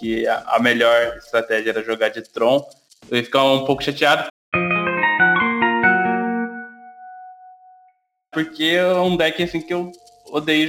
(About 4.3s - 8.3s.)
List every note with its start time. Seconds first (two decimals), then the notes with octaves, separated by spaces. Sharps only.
4.54 F3 D#5
4.71 G#3 D#5
4.87 C5
4.97 D#4
5.03 A#5
5.19 F3 F#5
5.36 C#6
5.40 A#3 C6
5.62 F4 A#5
5.83 F#3 F#5
6.05 A#3